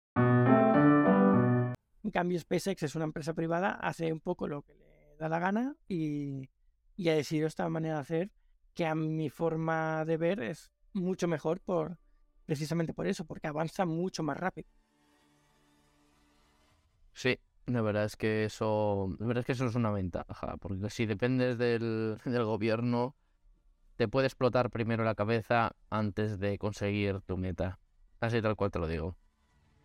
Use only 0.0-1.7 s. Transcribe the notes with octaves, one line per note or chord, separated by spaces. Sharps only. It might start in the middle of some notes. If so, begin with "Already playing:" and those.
B2
A3 C4
D3 D5
G3 B3 D4
B2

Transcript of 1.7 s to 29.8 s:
En cambio SpaceX es una empresa privada, hace un poco lo que le da la gana y, y ha decidido esta manera de hacer que a mi forma de ver es mucho mejor por precisamente por eso, porque avanza mucho más rápido. Sí, la verdad es que eso, la es que eso es una ventaja, porque si dependes del, del gobierno, te puede explotar primero la cabeza antes de conseguir tu meta. Así tal cual te lo digo.